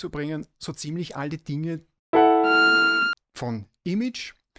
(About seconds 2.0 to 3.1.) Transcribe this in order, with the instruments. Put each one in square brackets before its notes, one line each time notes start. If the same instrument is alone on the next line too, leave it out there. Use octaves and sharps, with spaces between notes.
[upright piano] E4 A4 F#5
[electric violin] F6